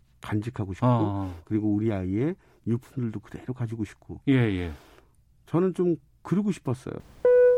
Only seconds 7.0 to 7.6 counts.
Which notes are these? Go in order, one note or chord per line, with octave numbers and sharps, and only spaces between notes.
B4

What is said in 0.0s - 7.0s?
간직하고 싶고 어. 그리고 우리 아이의 유품들도 그대로 가지고 싶고 예, 예. 저는 좀 그러고 싶었어요.